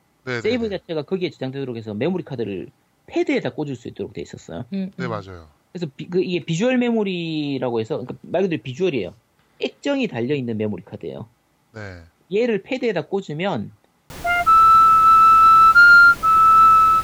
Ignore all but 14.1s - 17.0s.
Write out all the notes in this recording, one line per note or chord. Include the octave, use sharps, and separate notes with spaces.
F5
E6
F6
E6